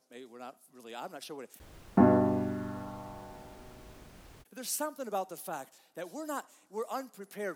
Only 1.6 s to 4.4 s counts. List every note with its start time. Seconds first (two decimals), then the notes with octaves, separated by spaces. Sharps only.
1.97 G2 B2